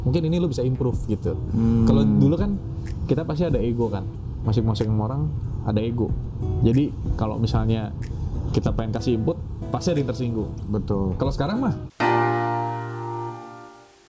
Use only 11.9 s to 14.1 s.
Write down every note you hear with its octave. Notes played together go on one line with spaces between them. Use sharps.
A#2 D4 F4 G4